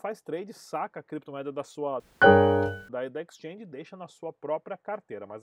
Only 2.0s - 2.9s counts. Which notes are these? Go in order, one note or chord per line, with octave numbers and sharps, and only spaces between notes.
G2 G#4 A#4 C#5 G5 F#6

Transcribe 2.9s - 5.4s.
da, da exchange e deixa na sua própria carteira. Mas